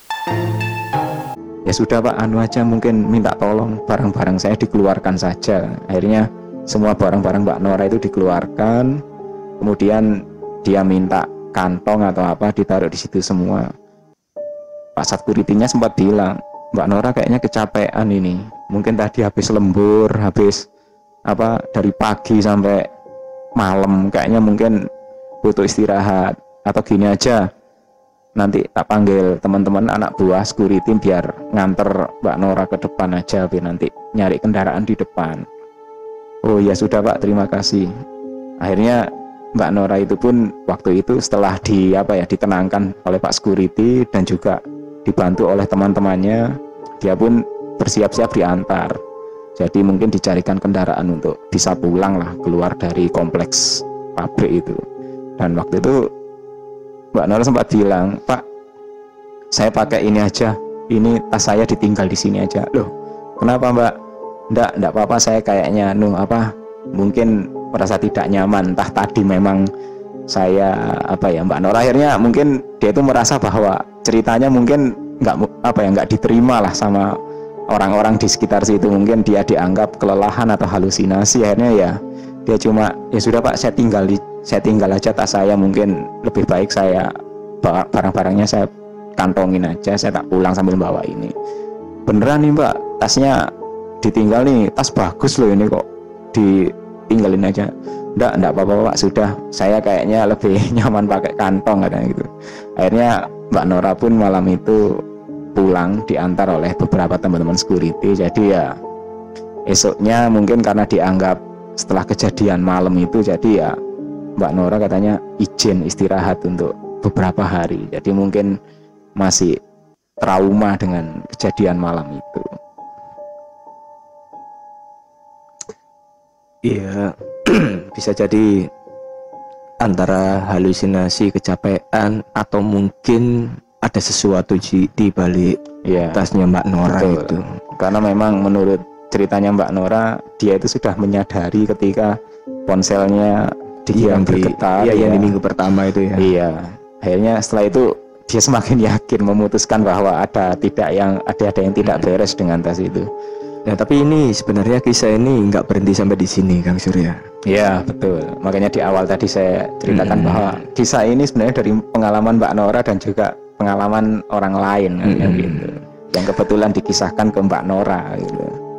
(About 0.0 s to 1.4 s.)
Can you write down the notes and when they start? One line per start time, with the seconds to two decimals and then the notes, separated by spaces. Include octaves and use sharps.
0.10 A5
0.27 A2 F3 A#5
0.61 A5
0.93 C3 D#3 G#5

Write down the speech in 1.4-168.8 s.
ya sudah pak. Anu aja mungkin minta tolong barang-barang saya dikeluarkan saja. Akhirnya semua barang-barang mbak Nora itu dikeluarkan. Kemudian dia minta kantong atau apa ditaruh di situ semua. Pak Satkuritinya sempat bilang Mbak Nora kayaknya kecapean ini. Mungkin tadi habis lembur habis apa dari pagi sampai malam. Kayaknya mungkin butuh istirahat. Atau gini aja nanti tak panggil teman-teman anak buah security biar nganter Mbak Nora ke depan aja biar nanti nyari kendaraan di depan. Oh ya sudah Pak. Terima kasih. Akhirnya Mbak Nora itu pun waktu itu setelah di apa ya ditenangkan oleh Pak security dan juga dibantu oleh teman-temannya dia pun bersiap-siap diantar. Jadi mungkin dicarikan kendaraan untuk bisa pulang lah keluar dari kompleks pabrik itu. Dan waktu itu Mbak Nora sempat bilang Pak saya pakai ini aja. Ini tas saya ditinggal di sini aja. Loh kenapa Mbak? Nggak, nggak apa-apa. Saya kayaknya nu apa mungkin merasa tidak nyaman. Entah tadi memang saya apa ya Mbak Nora akhirnya mungkin dia itu merasa bahwa ceritanya mungkin nggak apa ya nggak diterima lah sama orang-orang di sekitar situ. Mungkin dia dianggap kelelahan atau halusinasi. Akhirnya ya dia cuma ya sudah pak saya tinggal di saya tinggal aja tas saya mungkin lebih baik saya barang-barangnya saya kantongin aja saya tak pulang sambil bawa ini. Beneran nih mbak tasnya ditinggal nih. Tas bagus loh ini kok ditinggalin aja. Enggak enggak apa-apa pak. Sudah. Saya kayaknya lebih nyaman pakai kantong katanya gitu. Akhirnya mbak Nora pun malam itu pulang diantar oleh beberapa teman-teman security. Jadi ya esoknya mungkin karena dianggap setelah kejadian malam itu jadi ya Mbak Nora katanya izin istirahat untuk beberapa hari. Jadi mungkin masih trauma dengan kejadian malam itu. Iya bisa jadi antara halusinasi kecapean atau mungkin ada sesuatu di balik ya, tasnya Mbak Nora betul. itu. Karena memang menurut ceritanya Mbak Nora dia itu sudah menyadari ketika ponselnya dia yang bergetar iya, ya. yang di minggu pertama itu ya iya akhirnya setelah itu dia semakin yakin memutuskan bahwa ada tidak yang ada ada yang tidak hmm. beres dengan tas itu Nah tapi ini sebenarnya kisah ini nggak berhenti sampai di sini Kang Surya. Iya betul. Makanya di awal tadi saya ceritakan hmm. bahwa kisah ini sebenarnya dari pengalaman Mbak Nora dan juga pengalaman orang lain hmm. gitu. Yang kebetulan dikisahkan ke Mbak Nora gitu.